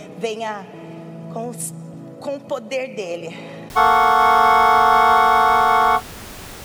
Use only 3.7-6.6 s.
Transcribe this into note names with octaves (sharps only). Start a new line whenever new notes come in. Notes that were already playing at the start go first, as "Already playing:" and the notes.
A#3 A4 F#5 C#6